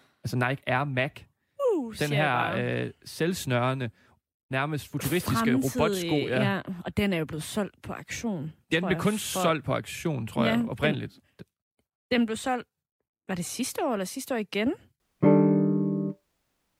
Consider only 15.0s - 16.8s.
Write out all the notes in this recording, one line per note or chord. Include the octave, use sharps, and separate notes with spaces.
D#3 G3 D4 A4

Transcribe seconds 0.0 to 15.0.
Altså Nike Air Mac. Uh, Den her øh, selvsnørende, nærmest futuristiske robotsko. Ja. ja. Og den er jo blevet solgt på auktion. Den blev jeg, kun for- solgt på auktion, tror Ja, jeg, den- oprindeligt. Den blev solgt, var det sidste år eller sidste år igen?